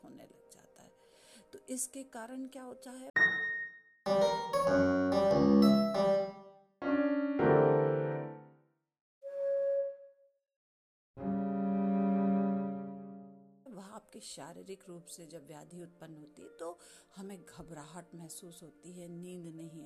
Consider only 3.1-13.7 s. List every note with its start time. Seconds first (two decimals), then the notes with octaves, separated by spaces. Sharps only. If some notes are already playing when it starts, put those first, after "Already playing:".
3.16 A#6
4.06 G3
4.22 A#4
4.53 C#5
4.67 F#2
5.12 G3
5.31 C#2
5.62 E5
5.95 G3
6.82 C#4 D4
7.39 D3 E3 A3 C4 G4 A#4
9.24 C#5
11.17 C#3 G3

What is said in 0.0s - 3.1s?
होने लग जाता है। तो इसके कारण क्या होता है?